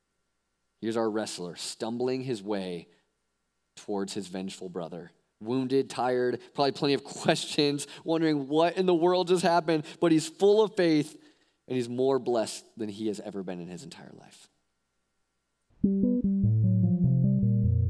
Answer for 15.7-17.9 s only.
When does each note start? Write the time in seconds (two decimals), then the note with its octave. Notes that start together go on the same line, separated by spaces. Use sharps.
15.83 G3
16.03 B3
16.24 G3
16.43 A2
16.64 F#3
16.83 F3
17.04 C3
17.24 G3
17.42 A#2
17.63 F2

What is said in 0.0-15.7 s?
Here's our wrestler stumbling his way towards his vengeful brother. Wounded, tired, probably plenty of questions, wondering what in the world just happened, but he's full of faith and he's more blessed than he has ever been in his entire life.